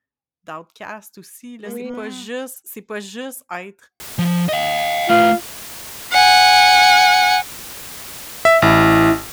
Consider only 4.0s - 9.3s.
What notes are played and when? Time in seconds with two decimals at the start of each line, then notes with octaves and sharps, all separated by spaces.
4.19 F3
4.49 D#5 F5
5.09 A3 F4 B4
6.12 F#5 G#5
8.45 E5
8.62 A1 E4